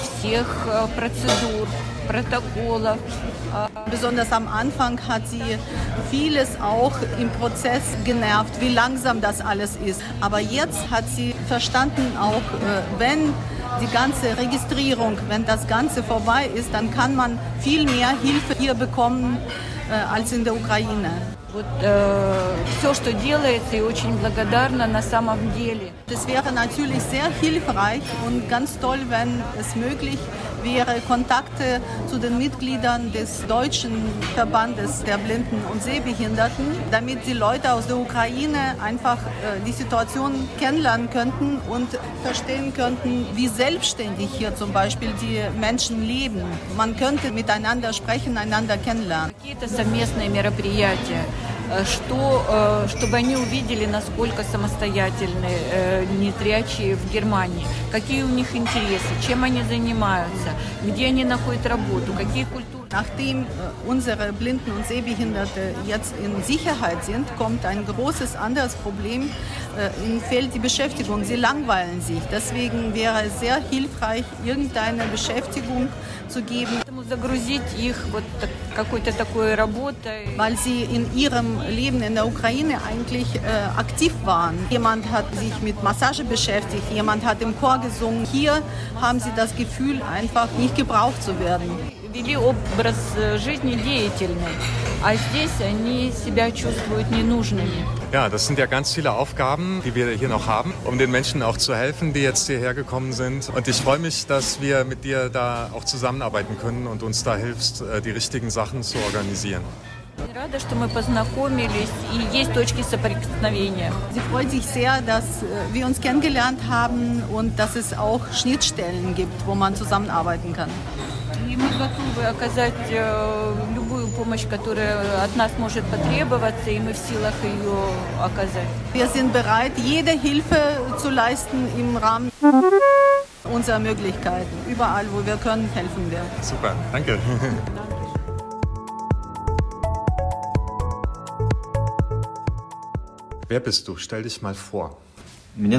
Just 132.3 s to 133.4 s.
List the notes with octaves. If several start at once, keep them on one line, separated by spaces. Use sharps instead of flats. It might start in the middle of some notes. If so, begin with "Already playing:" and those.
D4
C4
F#4
G4
C#5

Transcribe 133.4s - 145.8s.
unserer Möglichkeiten. Überall, wo wir können, helfen wir. Super, danke. Wer bist du? Stell dich mal vor. Меня